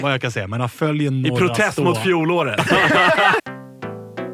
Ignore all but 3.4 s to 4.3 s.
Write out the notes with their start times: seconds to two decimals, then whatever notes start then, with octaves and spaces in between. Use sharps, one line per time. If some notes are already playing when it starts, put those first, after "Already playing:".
3.46 C3 G3 C4
3.82 A2 E3 G3 B3
4.17 B2 F#3 C4 E4